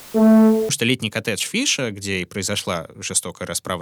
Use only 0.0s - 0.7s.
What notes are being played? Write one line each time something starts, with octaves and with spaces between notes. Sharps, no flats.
A3